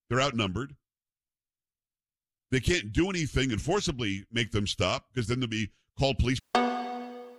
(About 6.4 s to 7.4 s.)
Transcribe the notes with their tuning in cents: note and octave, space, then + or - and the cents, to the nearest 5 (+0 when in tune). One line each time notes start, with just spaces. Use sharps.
B3 -15